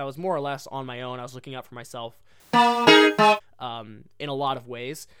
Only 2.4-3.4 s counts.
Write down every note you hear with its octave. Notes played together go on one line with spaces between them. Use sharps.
A#3
D#4 G#4 A#4
G#3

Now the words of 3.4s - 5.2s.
um, in a lot of ways.